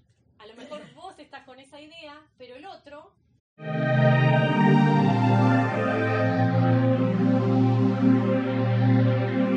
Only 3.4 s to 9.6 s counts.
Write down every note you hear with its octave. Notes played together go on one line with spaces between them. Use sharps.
C3 D#3 A3 D#5 G5
G5 A#5
D3 G3 A#3 G5 A#5
A#2 G3 C4 F5 A5
D5 F5
A2 A3 C4 D#5 G5
A#2 F3 C4
A#2 G3 C4